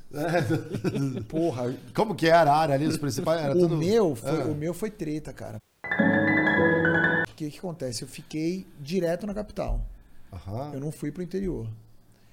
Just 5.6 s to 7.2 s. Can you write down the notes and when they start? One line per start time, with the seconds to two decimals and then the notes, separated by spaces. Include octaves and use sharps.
5.84 B6
5.91 A6
5.99 G#2 D#3 A3 C#4 G#6
6.13 A6
6.27 B6
6.37 A6
6.47 G#6
6.56 F#2 E3 B3
6.85 F#6
6.94 G#6
7.04 A6